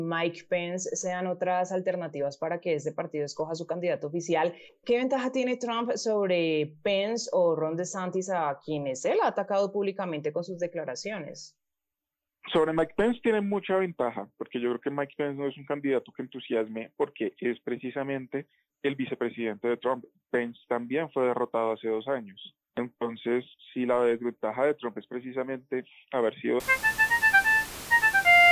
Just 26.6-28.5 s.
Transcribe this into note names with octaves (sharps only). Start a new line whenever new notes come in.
C5
A5
A5
A#5
A5
G5
A5
A#5
A5
G5
F5